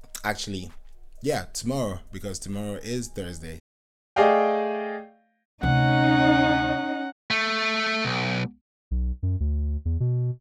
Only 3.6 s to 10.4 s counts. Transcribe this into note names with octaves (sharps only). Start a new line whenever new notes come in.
A3 G#4 D5 D#5 F5 G5
D2 C3 C#4 D#4 F#5
A3
B1
B1
F#2
D2
E2
B2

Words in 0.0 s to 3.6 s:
actually, yeah, tomorrow because tomorrow is Thursday.